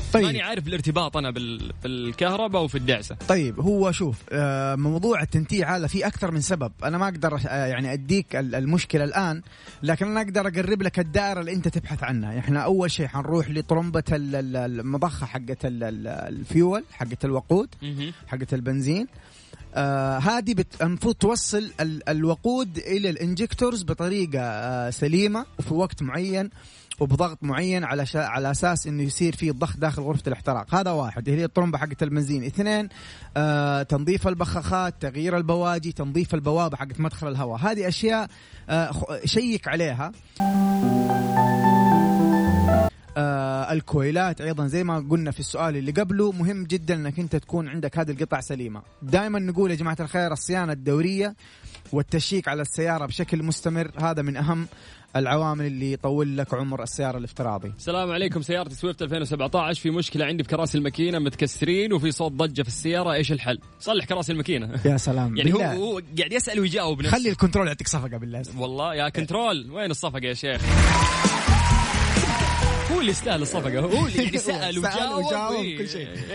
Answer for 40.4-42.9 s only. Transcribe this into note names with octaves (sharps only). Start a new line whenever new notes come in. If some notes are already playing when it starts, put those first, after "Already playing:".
Already playing: G3 G5
G3
B2
B2 G5
B2 A5
G3 A5
A5
E3 G5
E3
A5
F2
E5
A3 F5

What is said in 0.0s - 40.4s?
طيب. ماني عارف الارتباط أنا بال... بالكهرباء وفي الدعسة. طيب هو شوف آه موضوع التنتيع هذا في أكثر من سبب. أنا ما أقدر آه يعني أديك المشكلة الآن لكن أنا أقدر أقرب لك الدائرة اللي أنت تبحث عنها. إحنا أول شيء حنروح لطرمبة المضخة حقت الفيول حقت الوقود حقت البنزين. آه هذه المفروض توصل ال الوقود إلى الإنجكتورز بطريقة آه سليمة وفي وقت معين وبضغط معين على شا... على أساس إنه يصير في ضخ داخل غرفة الاحتراق. هذا واحد هي الطرمبة حقت البنزين. اثنين آه تنظيف البخاخات تغيير البواجي تنظيف البوابة حقت مدخل الهواء. هذه أشياء آه شيك عليها.